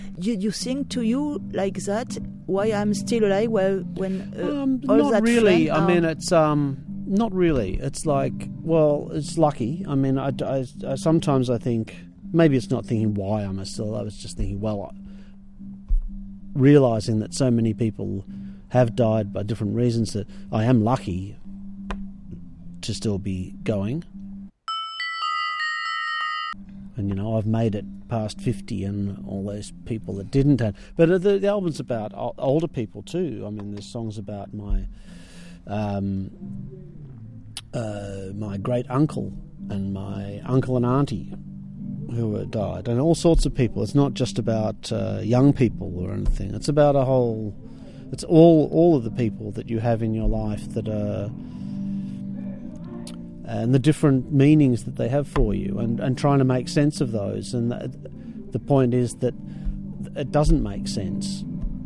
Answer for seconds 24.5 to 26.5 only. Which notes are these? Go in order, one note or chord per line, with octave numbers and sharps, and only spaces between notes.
E6
B6
D#6
A#6
E6
E6
D#6